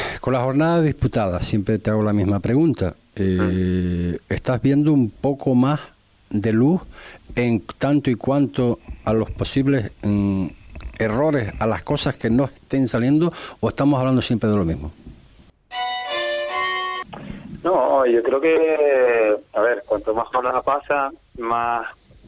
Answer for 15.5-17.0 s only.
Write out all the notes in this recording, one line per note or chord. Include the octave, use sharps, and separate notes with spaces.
F#5 B5
F4 D5
F#4 C6